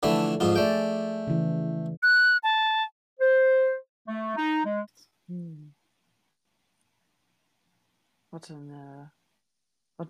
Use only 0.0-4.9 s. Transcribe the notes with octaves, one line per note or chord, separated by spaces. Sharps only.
D3 E3 F3 A3 A4 D5
F2 G#2 F4
A3 G#4 D5 G5
C#3 E3
F#6
A5
C5
A3
D#4
G#3